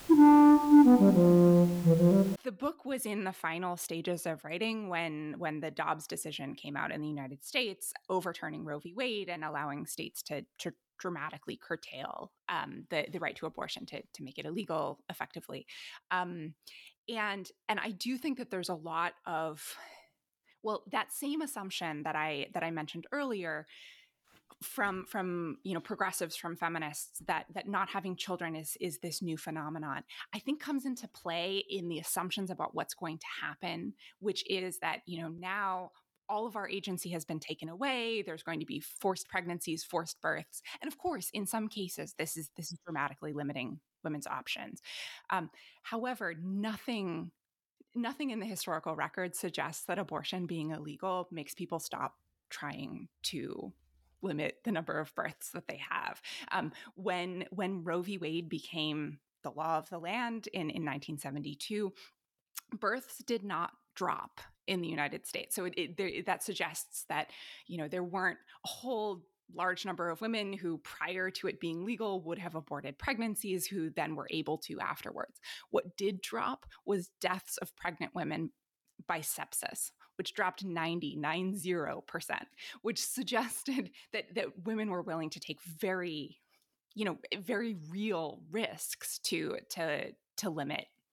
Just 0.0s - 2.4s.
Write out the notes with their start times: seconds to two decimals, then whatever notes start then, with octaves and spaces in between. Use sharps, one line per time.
0.10 E4
0.16 D4
0.71 D4
0.85 B3
0.99 G3
1.14 F3
1.83 E3
1.98 F3
2.11 G3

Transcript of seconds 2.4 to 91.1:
The book was in the final stages of writing when when the Dobbs decision came out in the United States, overturning Roe v. Wade and allowing states to, to dramatically curtail um, the the right to abortion to to make it illegal effectively, um, and and I do think that there's a lot of well that same assumption that I that I mentioned earlier from from you know progressives from feminists that that not having children is is this new phenomenon. I think comes into play in the assumptions about what's going to happen which is that you know now all of our agency has been taken away. There's going to be forced pregnancies forced births. And of course in some cases this is this is dramatically limiting women's options. Um, however nothing nothing in the historical record suggests that abortion being illegal makes people stop trying to limit the number of births that they have um, when when roe v wade became the law of the land in, in 1972 births did not drop in the United States. So it, it, there, that suggests that you know there weren't a whole large number of women who prior to it being legal would have aborted pregnancies who then were able to afterwards. What did drop was deaths of pregnant women by sepsis, which dropped 90, 90%, which suggested that that women were willing to take very you know very real risks to to to limit